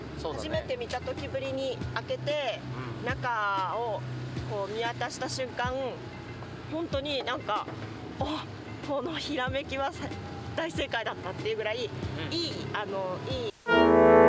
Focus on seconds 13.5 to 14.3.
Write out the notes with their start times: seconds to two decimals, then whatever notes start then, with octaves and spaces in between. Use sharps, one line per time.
13.67 E2 E3 A3 A#4